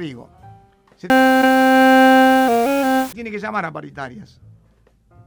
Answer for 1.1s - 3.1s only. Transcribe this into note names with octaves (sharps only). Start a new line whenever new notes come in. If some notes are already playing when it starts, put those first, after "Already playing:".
Already playing: C4
C4
A#3
C#4
C4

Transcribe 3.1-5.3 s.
tiene que llamar a paritarias.